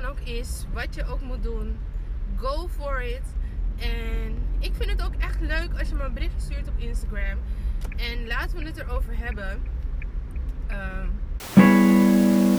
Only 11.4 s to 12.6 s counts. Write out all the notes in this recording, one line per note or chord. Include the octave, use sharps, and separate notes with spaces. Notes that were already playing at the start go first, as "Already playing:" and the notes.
G3 B3 E4 G#4 B4 C#5